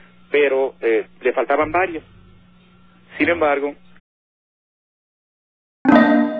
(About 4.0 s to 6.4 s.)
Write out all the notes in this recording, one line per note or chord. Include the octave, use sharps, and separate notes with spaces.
A#3 C4 D4 D#5